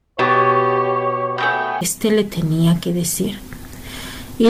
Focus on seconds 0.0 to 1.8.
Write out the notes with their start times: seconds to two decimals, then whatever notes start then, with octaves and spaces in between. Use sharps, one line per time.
0.19 B2 G4 C#5 A5
1.38 A3 B3 C4 G5 G#5 G6